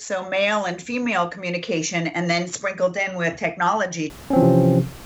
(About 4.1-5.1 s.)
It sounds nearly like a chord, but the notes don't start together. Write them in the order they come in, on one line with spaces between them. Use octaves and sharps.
C#4 C4 F3 E3 C3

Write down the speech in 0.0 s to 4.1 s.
So male and female communication, and then sprinkled in with technology,